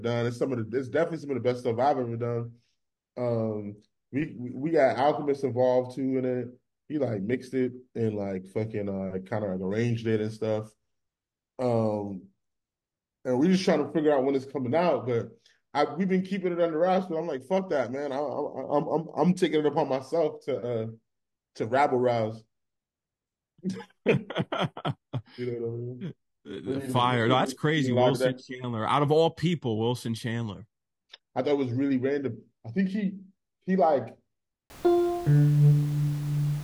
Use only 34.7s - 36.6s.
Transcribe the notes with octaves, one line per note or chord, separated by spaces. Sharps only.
F4
D3